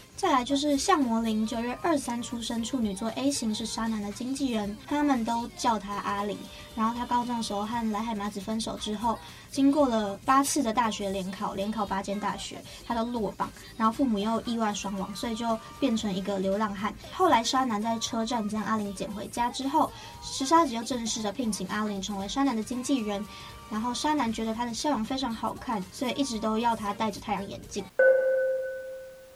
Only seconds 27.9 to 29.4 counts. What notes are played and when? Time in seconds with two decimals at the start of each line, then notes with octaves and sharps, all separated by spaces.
27.99 C5